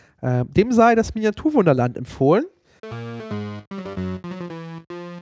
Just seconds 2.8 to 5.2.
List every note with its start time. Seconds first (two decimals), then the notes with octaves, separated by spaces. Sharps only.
2.83 A3
2.91 A#2 A#3
3.20 A3
3.31 G#2 G#3
3.71 G3
3.78 F#3
3.85 G2 G3
3.97 F#2 F#3
4.24 F3
4.31 F#3
4.39 F3
4.50 E3
4.90 F3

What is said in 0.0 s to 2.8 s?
äh, dem sei das Miniaturwunderland empfohlen.